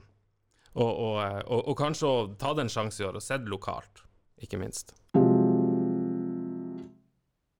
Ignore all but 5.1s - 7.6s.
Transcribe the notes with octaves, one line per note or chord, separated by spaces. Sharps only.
C3 F3 F#3 G#3